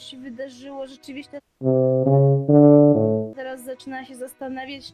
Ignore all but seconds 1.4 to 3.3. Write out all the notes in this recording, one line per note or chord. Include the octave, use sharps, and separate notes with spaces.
C3
C#3
D3
A2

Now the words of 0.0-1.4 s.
się wydarzyło. Rzeczywiście